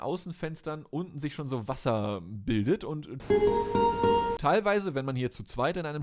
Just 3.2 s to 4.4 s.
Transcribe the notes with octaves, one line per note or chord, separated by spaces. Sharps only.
G#4
A#4
A#4
A#4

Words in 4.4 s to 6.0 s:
teilweise, wenn man hier zu zweit in einem